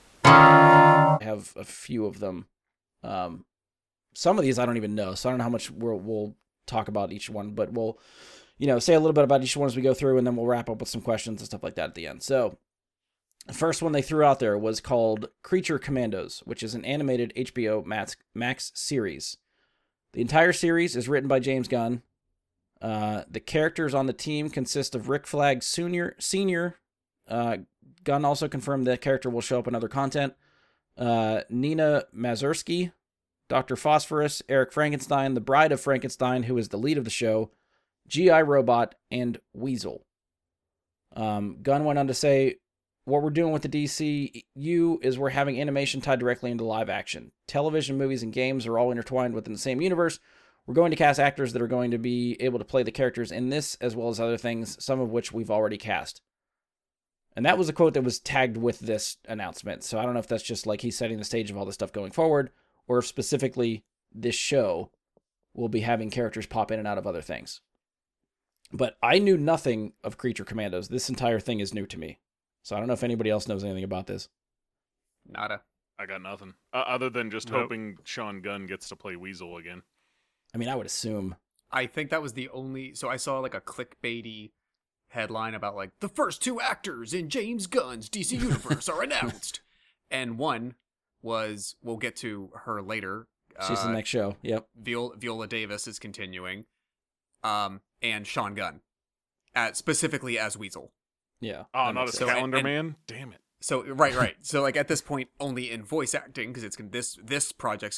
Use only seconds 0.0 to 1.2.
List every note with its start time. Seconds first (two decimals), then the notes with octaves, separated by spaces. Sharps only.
0.25 D3 D#3 C#4 F4 A#5